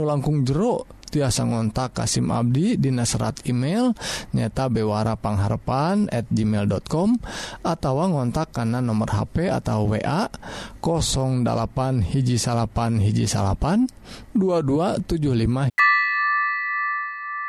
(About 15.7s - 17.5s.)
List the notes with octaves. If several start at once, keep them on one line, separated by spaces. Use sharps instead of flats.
D6 A6 B6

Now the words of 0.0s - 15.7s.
langkung jeruk tiasa ngontak Kasim Abdi Dina serat email nyata bewarapangharpan at gmail.com atau ngontak karena nomor HP atau wa 08 hiji salapan hiji salapan 2275